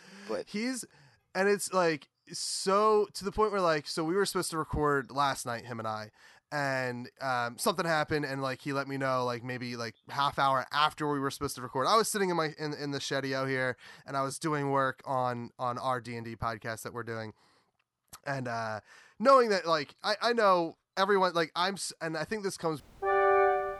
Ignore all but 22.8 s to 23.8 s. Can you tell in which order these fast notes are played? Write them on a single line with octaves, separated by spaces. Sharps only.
G4 D5 F#5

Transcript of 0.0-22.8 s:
but he's and it's like so to the point where like so we were supposed to record last night him and i and um, something happened and like he let me know like maybe like half hour after we were supposed to record i was sitting in my in, in the shedio here and i was doing work on on our d&d podcast that we're doing and uh knowing that like i i know everyone like i'm s- and i think this comes